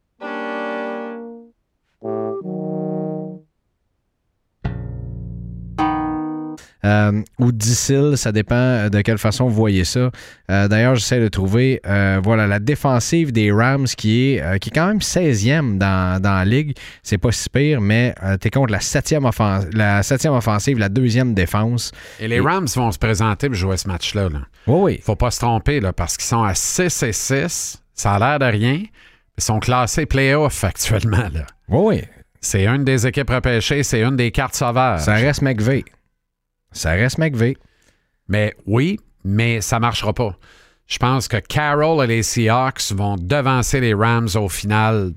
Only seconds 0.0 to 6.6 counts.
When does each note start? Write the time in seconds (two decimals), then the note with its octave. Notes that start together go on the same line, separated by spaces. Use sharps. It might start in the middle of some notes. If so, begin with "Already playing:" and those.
0.21 G3 A#3 C#4 D4
2.03 A2 G4
2.43 D#3 F#3
4.64 A#1 F2 C#3
5.78 D#3 B3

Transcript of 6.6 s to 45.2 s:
Euh, ou difficile, ça dépend de quelle façon vous voyez ça. Euh, D'ailleurs, j'essaie de trouver euh, voilà, la défensive des Rams qui est, euh, qui est quand même 16e dans, dans la ligue. C'est pas si pire, mais euh, t'es contre la 7e, offense, la septième offensive, la deuxième défense. Et les Rams vont se présenter pour jouer ce match-là. Là. Oui, oui. Faut pas se tromper, là, parce qu'ils sont à 6 et 6. Ça a l'air de rien. Ils sont classés playoff actuellement. Là. Oui, oui. C'est une des équipes repêchées, c'est une des cartes sauvages. Ça reste McVeigh. Ça reste McVeigh. Mais oui, mais ça marchera pas. Je pense que Carroll et les Seahawks vont devancer les Rams au final